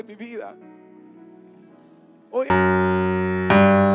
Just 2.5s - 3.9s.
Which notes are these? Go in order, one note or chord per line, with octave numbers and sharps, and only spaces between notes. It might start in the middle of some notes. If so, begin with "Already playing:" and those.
Already playing: F#2
G2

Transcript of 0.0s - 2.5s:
mi vida, Hoy